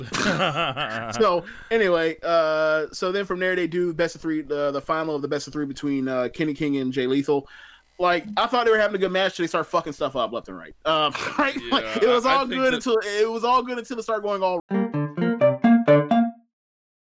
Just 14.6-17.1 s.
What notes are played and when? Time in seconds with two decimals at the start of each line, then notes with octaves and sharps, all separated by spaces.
14.71 G3 A#3
14.94 D3
15.17 F3 A#3
15.41 C3 D5
15.64 A#3 F5
15.88 D3 D5
16.11 A#3 F5